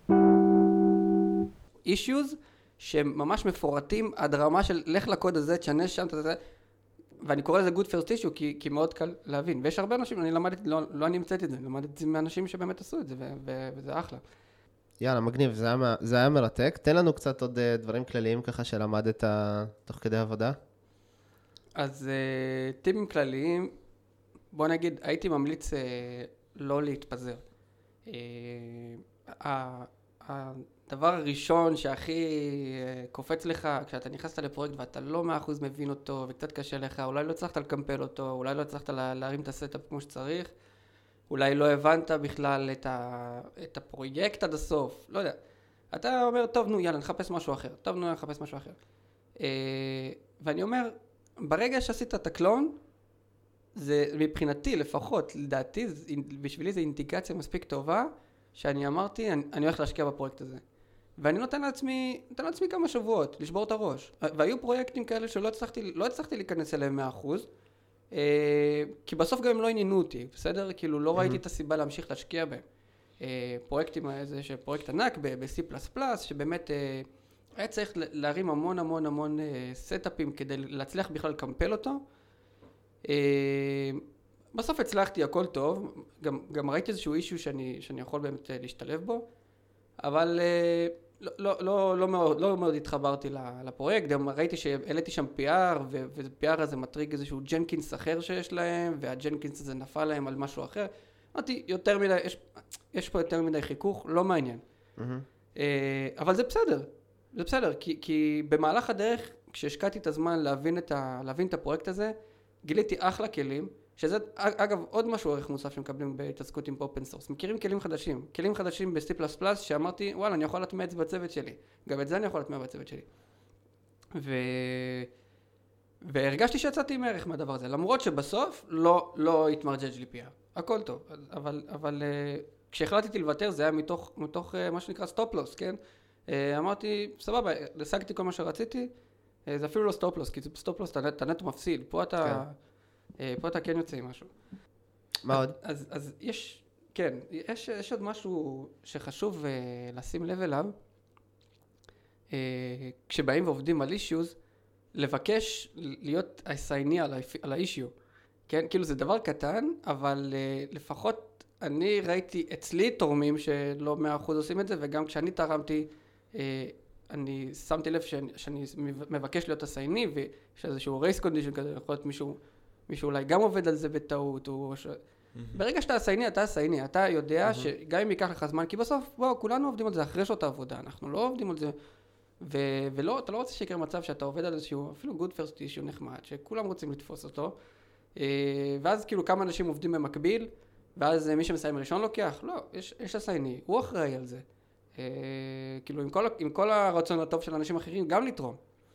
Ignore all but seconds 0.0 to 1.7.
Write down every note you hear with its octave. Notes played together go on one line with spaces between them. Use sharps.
G3 E4 G4 F#5